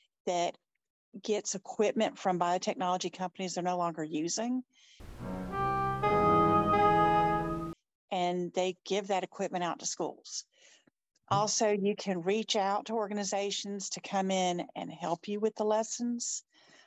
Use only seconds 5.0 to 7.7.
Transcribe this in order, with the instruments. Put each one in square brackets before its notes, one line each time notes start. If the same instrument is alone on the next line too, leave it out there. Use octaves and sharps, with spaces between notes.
[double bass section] F#2 B2
[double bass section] C2 C3 [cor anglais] G4
[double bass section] G#1 E2 G2 [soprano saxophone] G#4 [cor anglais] D#5
[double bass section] D2 E3 [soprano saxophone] G#4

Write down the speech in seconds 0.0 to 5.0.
that gets equipment from biotechnology companies they're no longer using,